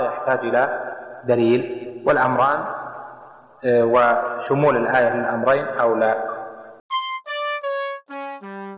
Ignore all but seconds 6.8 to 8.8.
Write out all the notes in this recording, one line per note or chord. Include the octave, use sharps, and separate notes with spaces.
C6
D5
C#5
C#4
G3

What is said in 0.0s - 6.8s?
يحتاج إلى دليل والأمران آه، وشمول الآية للأمرين أولى